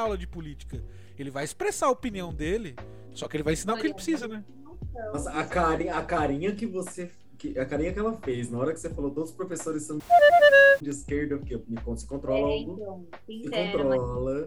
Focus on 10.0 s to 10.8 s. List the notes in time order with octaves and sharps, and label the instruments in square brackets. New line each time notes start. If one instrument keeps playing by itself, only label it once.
[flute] F5
D5
F5
D5
C#5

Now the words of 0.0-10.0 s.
aula de política. Ele vai expressar a opinião dele, só que ele vai ensinar o que ele precisa, né? Nossa, a carinha, a carinha que você. Que, a carinha que ela fez, na hora que você falou todos os professores são